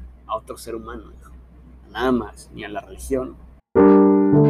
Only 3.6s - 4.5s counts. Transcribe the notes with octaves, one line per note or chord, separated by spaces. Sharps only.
G3 D4 G4 A#4
D3 A3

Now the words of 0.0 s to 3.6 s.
a otro ser humano, nada más, ni a la religión,